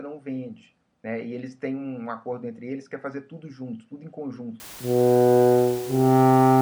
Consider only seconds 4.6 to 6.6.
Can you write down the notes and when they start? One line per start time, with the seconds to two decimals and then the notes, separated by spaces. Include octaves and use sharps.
4.83 B2
5.89 C3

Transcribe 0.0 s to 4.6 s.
não vende. Né? E eles têm um acordo entre eles que é fazer tudo junto, tudo em conjunto,